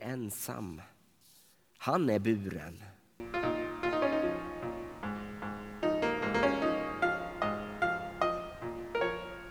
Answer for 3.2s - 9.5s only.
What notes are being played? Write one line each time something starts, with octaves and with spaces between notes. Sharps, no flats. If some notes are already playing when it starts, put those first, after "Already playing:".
Already playing: A#2
F4
A#2 D#4
A#2 F4
D#4
C#4
D#4
F3
A#2
G#2
G#2
F3 D#4
A#3
G#2 A#3
A#3
C#4
F3 D#4
F3 F5
G#2 D#5
F3 F5
F3 D#5
A#2
A#4
F3 C#5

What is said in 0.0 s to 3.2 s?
ensam. Han är buren